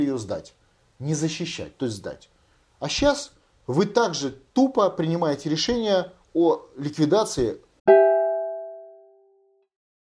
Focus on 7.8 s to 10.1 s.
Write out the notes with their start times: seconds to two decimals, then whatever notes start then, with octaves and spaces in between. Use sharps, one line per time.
7.87 G4 E5 G#5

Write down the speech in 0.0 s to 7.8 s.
ее сдать. Не защищать, то есть сдать. А сейчас вы также тупо принимаете решение о ликвидации